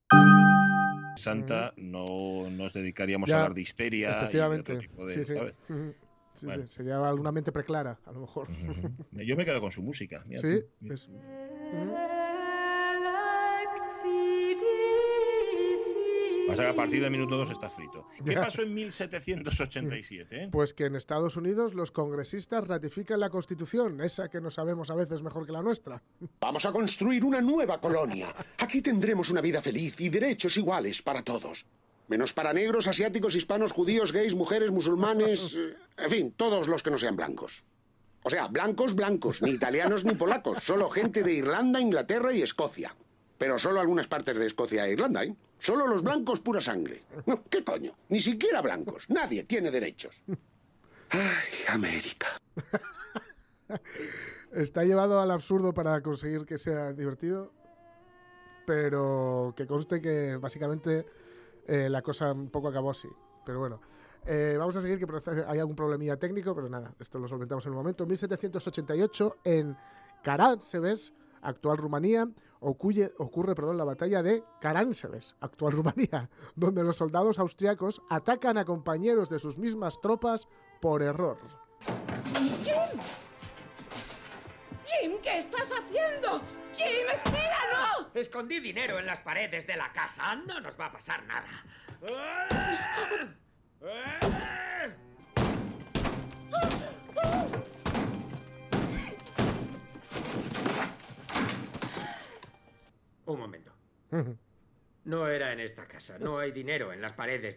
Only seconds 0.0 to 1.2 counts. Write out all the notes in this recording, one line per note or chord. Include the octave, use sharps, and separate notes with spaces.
D3 G3 G5 D#6 G6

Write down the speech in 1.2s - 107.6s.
santa, no nos dedicaríamos a hablar de histeria. Efectivamente. sí, sí. Sí, sería alguna mente preclara, a lo mejor. Yo me quedo con su música. sí, es... Pasa que a partir del minuto 2 está frito. ¿Qué pasó en 1787? Eh? Pues que en Estados Unidos los congresistas ratifican la Constitución, esa que no sabemos a veces mejor que la nuestra. Vamos a construir una nueva colonia. Aquí tendremos una vida feliz y derechos iguales para todos. Menos para negros, asiáticos, hispanos, judíos, gays, mujeres, musulmanes, en fin, todos los que no sean blancos. O sea, blancos, blancos, ni italianos ni polacos, solo gente de Irlanda, Inglaterra y Escocia. Pero solo algunas partes de Escocia e Irlanda, ¿eh? Solo los blancos pura sangre. No, ¿qué coño? Ni siquiera blancos. Nadie tiene derechos. Ay, América. Está llevado al absurdo para conseguir que sea divertido, pero que conste que básicamente eh, la cosa un poco acabó así. Pero bueno. Eh, vamos a seguir, que hay algún problemilla técnico, pero nada, esto lo solventamos en un momento. En 1788, en Caránsebes, actual Rumanía, ocurre, ocurre perdón, la batalla de Caránsebes, actual Rumanía, donde los soldados austriacos atacan a compañeros de sus mismas tropas por error. ¡Jim! ¡Jim, qué estás haciendo! ¡Jim, espera, no! Escondí dinero en las paredes de la casa. No nos va a pasar nada. Un momento. No era en esta casa. No hay dinero en las paredes